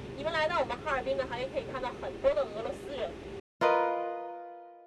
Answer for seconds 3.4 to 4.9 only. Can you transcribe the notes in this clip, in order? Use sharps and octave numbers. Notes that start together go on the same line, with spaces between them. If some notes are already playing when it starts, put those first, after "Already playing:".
F4 A#4 B4 D#5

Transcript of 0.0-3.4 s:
你们来到我们哈尔滨呢，还，可以看到很多的俄罗斯人，